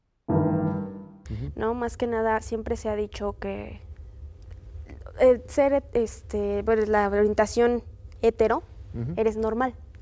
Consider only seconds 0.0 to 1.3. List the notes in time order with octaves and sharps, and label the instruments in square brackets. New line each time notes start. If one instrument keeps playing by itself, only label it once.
[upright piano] A1 G2 D#3